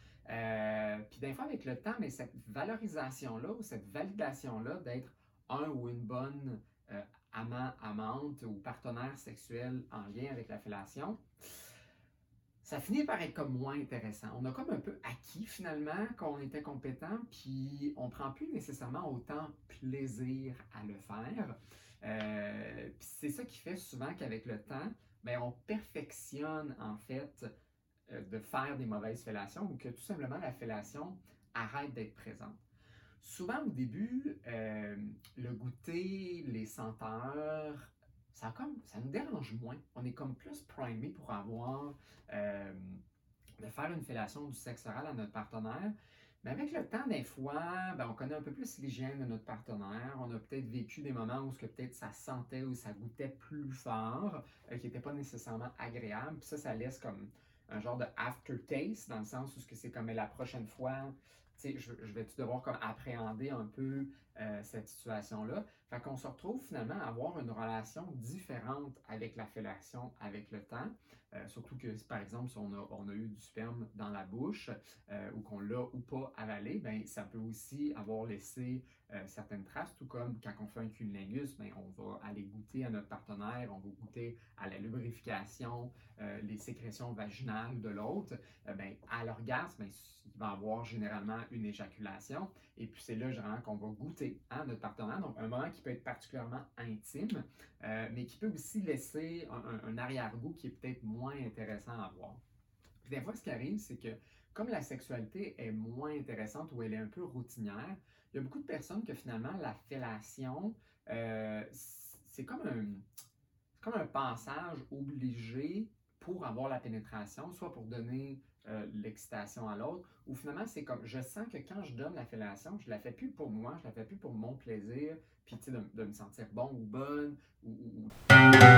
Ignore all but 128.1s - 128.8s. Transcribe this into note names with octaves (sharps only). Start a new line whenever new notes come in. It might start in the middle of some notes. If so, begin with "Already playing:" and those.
C3
C3
B2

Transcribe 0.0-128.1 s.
puis, des fois, avec le temps, mais cette valorisation-là ou cette validation-là d'être un ou une bonne amant, amante ou partenaire sexuel en lien avec la fellation, ça finit par être comme moins intéressant. On a comme un peu acquis finalement qu'on était compétent, puis on prend plus nécessairement autant plaisir à le faire. Euh, c'est ça qui fait souvent qu'avec le temps, ben, on perfectionne en fait euh, de faire des mauvaises fellations ou que tout simplement la fellation arrête d'être présente. Souvent au début, euh, le goûter, les senteurs, ça, comme, ça nous dérange moins. On est comme plus primé pour avoir, euh, de faire une fellation du sexe oral à notre partenaire. Mais avec le temps, des fois, ben, on connaît un peu plus l'hygiène de notre partenaire. On a peut-être vécu des moments où peut-être ça sentait ou ça goûtait plus fort, euh, qui n'était pas nécessairement agréable. Puis ça, ça laisse comme un genre de aftertaste, dans le sens où c'est comme la prochaine fois, je, je vais-tu devoir comme appréhender un peu euh, cette situation-là? Fait qu'on se retrouve finalement à avoir une relation différente avec la fellation avec le temps. Euh, surtout que, par exemple, si on a, on a, eu du sperme dans la bouche euh, ou qu'on l'a ou pas avalé, ben, ça peut aussi avoir laissé certaines traces, tout comme quand on fait un cunnilingus, ben, on va aller goûter à notre partenaire, on va goûter à la lubrification, les sécrétions vaginales de l'autre. ben, à l'orgasme, ben, il va avoir généralement une éjaculation. Et puis c'est là généralement qu'on va goûter à notre partenaire. Donc un moment qui peut être particulièrement intime, euh, mais qui peut aussi laisser un, arrière-goût qui est peut-être moins intéressant à voir. Puis des fois, ce qui arrive, c'est que comme la sexualité est moins intéressante ou elle est un peu routinière, il y a beaucoup de personnes que finalement la fellation, euh, c'est comme un, comme un passage obligé pour avoir la pénétration, soit pour donner euh, l'excitation à l'autre, ou finalement c'est comme je sens que quand je donne la fellation, je la fais plus pour moi, je la fais plus pour mon plaisir, puis de, de me sentir bon ou bonne, ou,